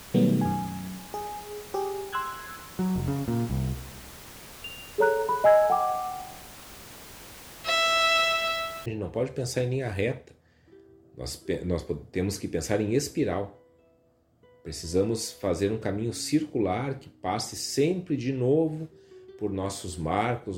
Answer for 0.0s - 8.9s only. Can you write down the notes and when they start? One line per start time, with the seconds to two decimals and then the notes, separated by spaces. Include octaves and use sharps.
0.14 B2 D#3 F#3 G3 A3 B3
0.41 F#2 G#5
1.14 G#4
1.74 G4 G#4
2.13 C6 E6 F#6 G#6
2.79 F#3
2.96 F1
3.08 C#3
3.28 A#2
3.50 C2
4.64 F7
4.98 G#4 A4 C#5 A#5 F#6
5.29 B5
5.44 D#5 G#5 E6 G#6
5.70 F#5 G5 D6
7.66 E5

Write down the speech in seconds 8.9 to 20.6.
gente não pode pensar em linha reta. Nós, nós temos que pensar em espiral. Precisamos fazer um caminho circular que passe sempre de novo por nossos marcos,